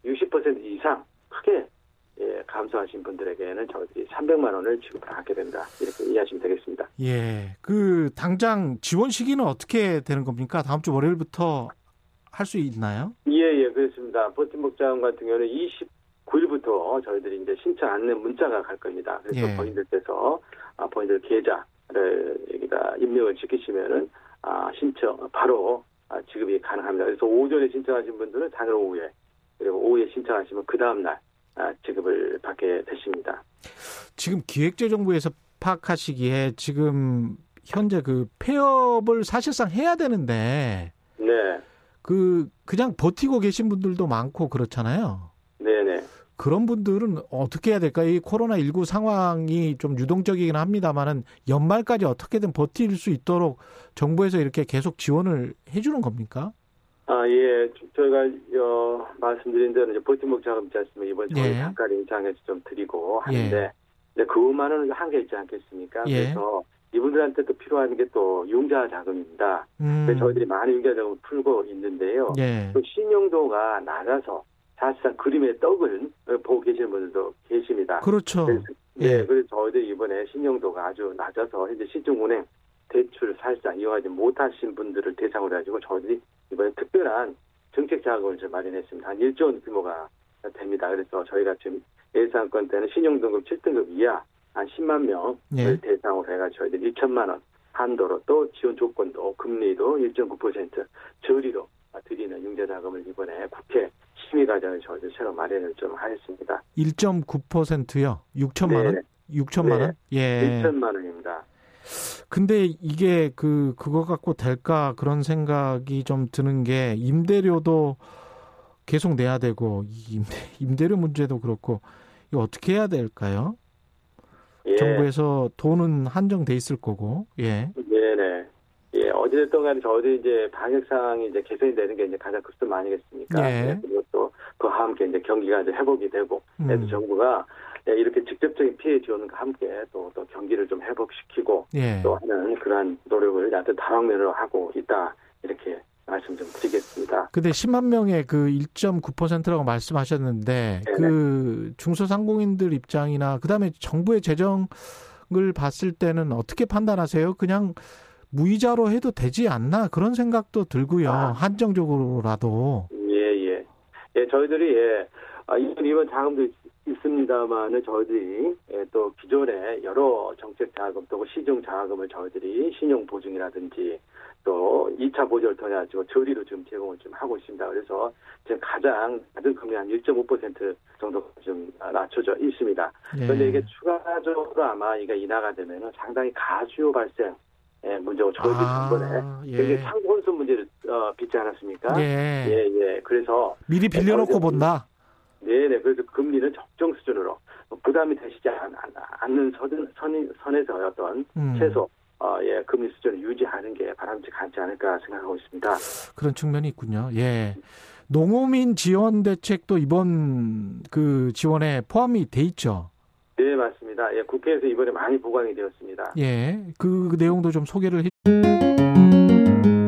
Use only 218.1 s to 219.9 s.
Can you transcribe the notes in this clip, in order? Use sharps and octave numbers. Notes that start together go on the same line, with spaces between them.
G#3
F4
C#4
C#3
F#3
C#4
A#3
G#2
G#3